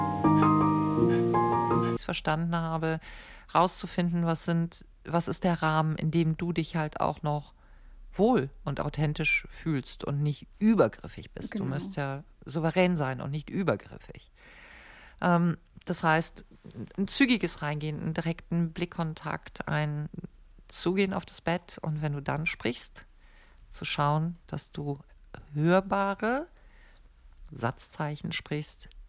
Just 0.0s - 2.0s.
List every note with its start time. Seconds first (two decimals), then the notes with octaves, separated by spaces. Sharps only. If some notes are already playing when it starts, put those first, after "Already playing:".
Already playing: G2 D#3 F5 G#5 A#5 C6
0.24 G#2 D#3 A#5 D6
0.42 C6 D#6
0.61 A#5 D6
0.97 A#2 F3
1.34 G#5 C6
1.52 A#5 D6
1.70 A#2 F3 C6 D#6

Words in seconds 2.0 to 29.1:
es verstanden habe, rauszufinden, was sind, was ist der Rahmen, in dem du dich halt auch noch wohl und authentisch fühlst und nicht übergriffig bist. Genau. Du musst ja souverän sein und nicht übergriffig. Ähm, das heißt, ein zügiges Reingehen, einen direkten Blickkontakt, ein Zugehen auf das Bett und wenn du dann sprichst, zu schauen, dass du hörbare Satzzeichen sprichst,